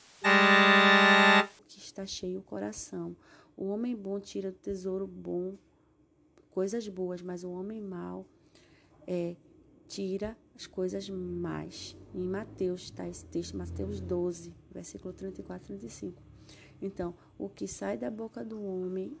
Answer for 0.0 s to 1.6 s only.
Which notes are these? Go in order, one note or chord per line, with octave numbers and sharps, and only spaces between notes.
G3 G#3 A5 A#6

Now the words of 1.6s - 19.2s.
que está cheio o coração. O homem bom tira do tesouro bom coisas boas, mas o homem mau é, tira as coisas más. Em Mateus está esse texto, Mateus 12, versículo 34 e 35. Então, o que sai da boca do homem